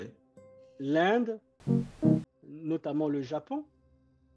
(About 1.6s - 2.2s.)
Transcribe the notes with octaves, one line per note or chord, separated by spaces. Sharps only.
C#3 F#3 A#3
C3 E3 G3 A#3 D#4